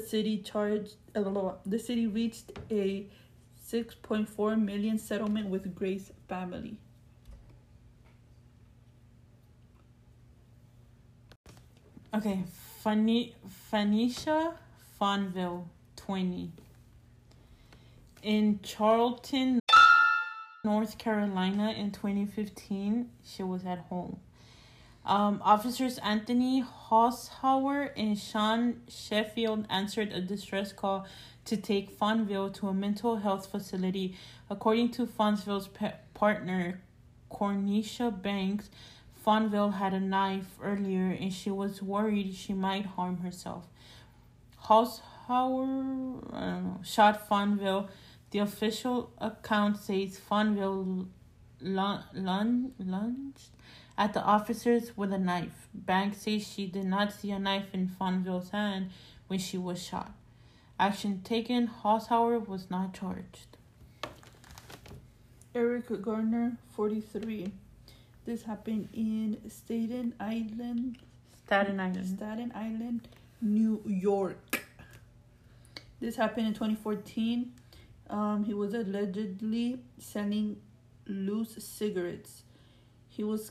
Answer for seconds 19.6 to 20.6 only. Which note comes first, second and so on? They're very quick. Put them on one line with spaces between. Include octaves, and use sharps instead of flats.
A5 E6 F6